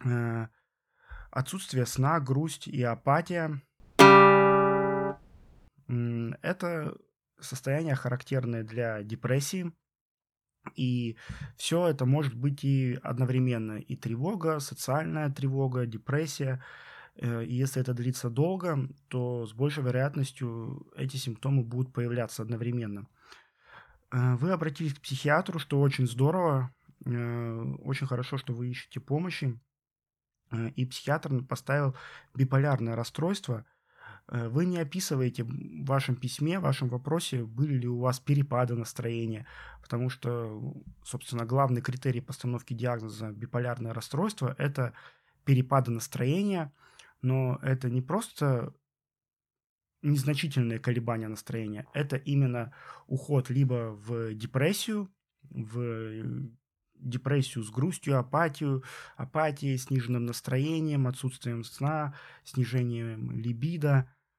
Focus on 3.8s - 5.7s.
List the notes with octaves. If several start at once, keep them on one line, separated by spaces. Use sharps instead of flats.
C#3 G3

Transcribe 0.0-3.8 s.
Отсутствие сна, грусть и апатия–